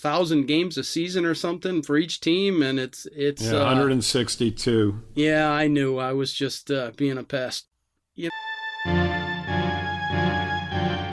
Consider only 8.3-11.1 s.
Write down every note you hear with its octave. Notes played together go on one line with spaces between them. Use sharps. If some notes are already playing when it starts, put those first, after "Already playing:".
Already playing: A5
F2 D3 F3
F#2 D3 F3 G#5
F#2 D3 F3
F#2 D3 F3 G5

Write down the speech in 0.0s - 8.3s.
thousand games a season or something for each team? And it's it's yeah, 162 uh, yeah i knew. I was just uh, being a pest. You